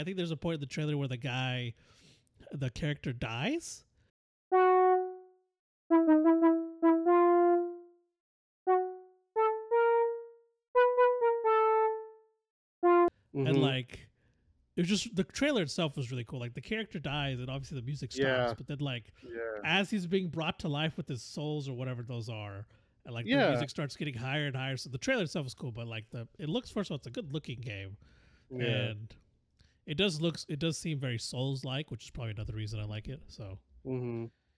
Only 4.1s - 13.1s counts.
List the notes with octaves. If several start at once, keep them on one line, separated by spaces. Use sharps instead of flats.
F#4
E4
D#4
E4
E4
E4
F4
F#4
A4
A#4
B4
B4
A#4
A4
F4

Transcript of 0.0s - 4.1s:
think there's a point in the trailer where the guy the character dies